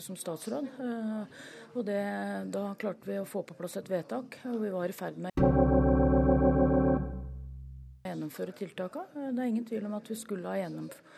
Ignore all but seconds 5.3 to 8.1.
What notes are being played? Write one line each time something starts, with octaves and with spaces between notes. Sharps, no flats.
C2 D3 F#3 C4